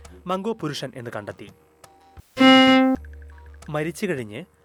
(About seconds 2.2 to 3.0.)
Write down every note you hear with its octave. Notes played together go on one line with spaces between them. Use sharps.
C4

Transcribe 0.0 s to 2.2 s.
മംഗോ പുരുഷൻ എന്ന് കണ്ടെത്തി.